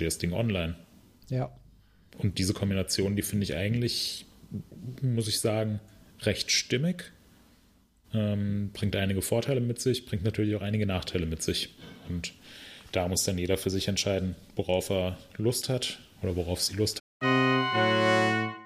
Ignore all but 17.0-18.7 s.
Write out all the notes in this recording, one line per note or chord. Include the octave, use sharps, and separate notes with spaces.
C3 D#5 F#5 C6
A2 F#3 F#4